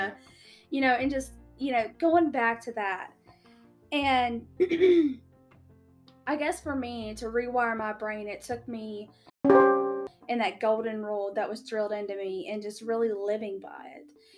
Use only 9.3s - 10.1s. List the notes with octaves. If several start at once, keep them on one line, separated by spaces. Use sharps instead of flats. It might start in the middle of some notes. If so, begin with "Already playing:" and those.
C#4
G4
C5
G4